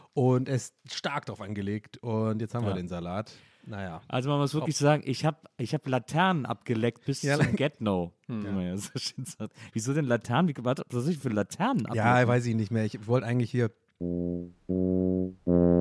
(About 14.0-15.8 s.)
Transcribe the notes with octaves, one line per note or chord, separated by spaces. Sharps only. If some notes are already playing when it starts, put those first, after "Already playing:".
Already playing: F2
F#2
F2